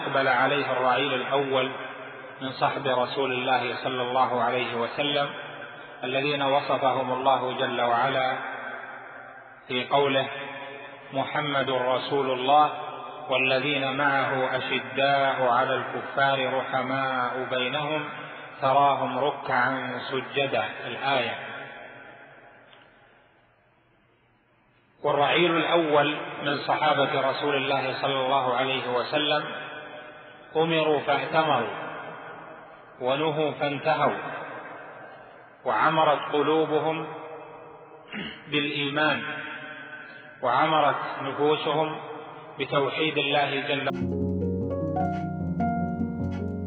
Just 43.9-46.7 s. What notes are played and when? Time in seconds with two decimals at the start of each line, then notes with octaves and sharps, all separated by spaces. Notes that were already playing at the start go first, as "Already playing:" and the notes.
Already playing: C3 F#3 F4
44.01 F#2
44.12 G#4
44.21 F#2
44.40 F#3 A#4
44.61 F#2
44.70 C#5
44.80 D#3
44.96 F#5
45.00 F#3 F5
45.20 D#3
45.40 F2
45.60 A#3 F5
45.80 F#3
46.00 A#3
46.20 F#2
46.39 G#3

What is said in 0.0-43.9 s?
أقبل عليه الرعيل الأول من صحب رسول الله صلى الله عليه وسلم الذين وصفهم الله جل وعلا في قوله محمد رسول الله والذين معه أشداء على الكفار رحماء بينهم تراهم ركعا سجدا. الآية. والرعيل الأول من صحابة رسول الله صلى الله عليه وسلم أمروا فاتمروا ونهوا فانتهوا. وعمرت قلوبهم بالإيمان وعمرت نفوسهم بتوحيد الله جل